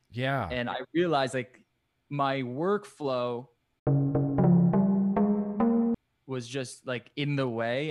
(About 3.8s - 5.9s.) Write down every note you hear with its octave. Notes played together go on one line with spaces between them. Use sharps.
C#3
C#3
F#3
F3
G3
G#3
A#3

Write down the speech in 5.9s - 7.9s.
was just like in the way.